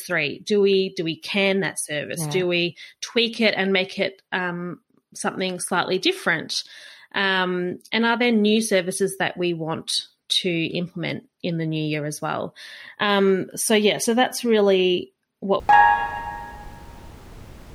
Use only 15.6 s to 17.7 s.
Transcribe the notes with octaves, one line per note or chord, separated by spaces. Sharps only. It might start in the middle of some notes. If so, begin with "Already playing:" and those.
G#5 A#5